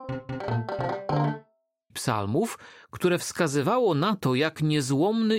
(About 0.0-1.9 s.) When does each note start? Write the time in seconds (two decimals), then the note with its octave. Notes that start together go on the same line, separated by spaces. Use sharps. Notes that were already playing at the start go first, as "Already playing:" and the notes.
Already playing: C4
0.09 C3
0.29 C3
0.40 G3
0.48 A#2 A3
0.69 G3
0.79 C3 F3
0.89 G3
1.09 D3 C4
1.16 A#3
1.24 A3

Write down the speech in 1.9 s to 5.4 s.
Psalmów, które wskazywało na to, jak niezłomny